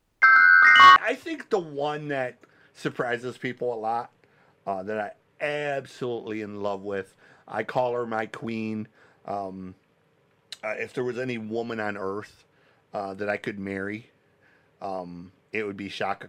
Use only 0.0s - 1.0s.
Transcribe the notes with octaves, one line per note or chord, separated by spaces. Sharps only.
E6 G6 C7
F#6
D#6 A#6 C7
C#6 F#7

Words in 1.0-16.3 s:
I think the one that surprises people a lot, uh, that I absolutely in love with, I call her my queen. Um, uh, if there was any woman on earth uh, that I could marry, um, it would be Chaka